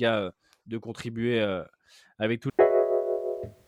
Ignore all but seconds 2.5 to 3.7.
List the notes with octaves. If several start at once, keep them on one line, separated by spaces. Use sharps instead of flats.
F#4 G#4 B4 C#5 D#5 E5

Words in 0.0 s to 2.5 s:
gars de contribuer avec tous